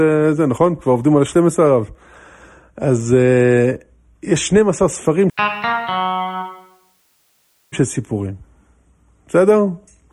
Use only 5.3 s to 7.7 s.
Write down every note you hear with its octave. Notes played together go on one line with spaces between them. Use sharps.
G#3
A#3
F#3